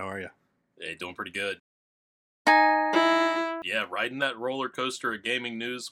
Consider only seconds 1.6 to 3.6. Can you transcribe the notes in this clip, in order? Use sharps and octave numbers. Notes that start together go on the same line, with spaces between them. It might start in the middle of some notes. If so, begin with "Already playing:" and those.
D#4 G#5
E4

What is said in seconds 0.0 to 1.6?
How are you? Hey, doing pretty good.